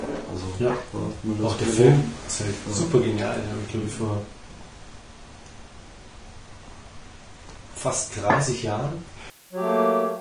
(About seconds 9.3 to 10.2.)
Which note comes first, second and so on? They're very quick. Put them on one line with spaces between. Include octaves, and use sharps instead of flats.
F#3 G4 A3 A#3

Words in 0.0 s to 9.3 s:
Also, Ja. Müllers Auch der. Film ist halt Ja. super genial. Den habe ich glaube ich vor fast 30 Jahren